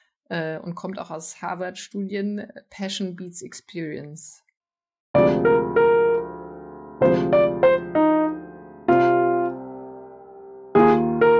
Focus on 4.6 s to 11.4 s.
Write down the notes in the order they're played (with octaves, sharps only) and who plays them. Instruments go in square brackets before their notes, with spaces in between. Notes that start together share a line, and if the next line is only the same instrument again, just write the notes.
[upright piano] D2 C3 F3 G#3 [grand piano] D5
[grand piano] A#4
A#4
[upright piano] D2 C3 F3 G#3 [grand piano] C5
[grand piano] D5
C5
D#4
[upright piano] C2 C3 G3 C4 [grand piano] F4
[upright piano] D#2 D#3 A#3 F4 [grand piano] G#4
[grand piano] A#4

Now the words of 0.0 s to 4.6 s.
äh, und kommt auch aus Harvard-Studien, Passion beats Experience.